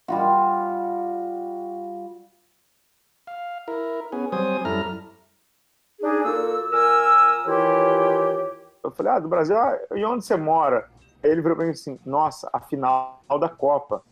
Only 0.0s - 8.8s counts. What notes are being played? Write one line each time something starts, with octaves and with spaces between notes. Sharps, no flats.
G3 F4 F#4
F5
E4 A#4
B3 C#4 G#4
F#3 G3 C4 C5 G#5 D#6
F#2 G3 E4 A4 A#5 F6
D4 D#4 G#4
A#2 A#3 F#4 A4 E6
A#2 A#4 G#5 E6
D#2 E3 E4 F4 G4 C#5